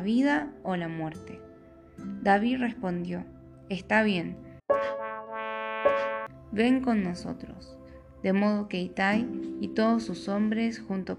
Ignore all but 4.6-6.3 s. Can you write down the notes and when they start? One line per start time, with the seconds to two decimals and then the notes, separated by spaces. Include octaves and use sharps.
4.70 A3 C#5
4.98 A3
5.27 A3
5.85 C#5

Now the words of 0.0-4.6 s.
vida o la muerte. David respondió, Está bien,